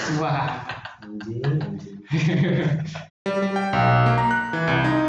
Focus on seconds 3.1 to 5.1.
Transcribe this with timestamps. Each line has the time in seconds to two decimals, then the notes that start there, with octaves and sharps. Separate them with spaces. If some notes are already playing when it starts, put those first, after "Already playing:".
3.26 G3
3.42 G3
3.56 G5
3.73 B1
4.06 A#3
4.18 A#5
4.31 F#6
4.53 E3
4.68 C2
4.84 D#4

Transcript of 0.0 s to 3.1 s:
wah anjing anjing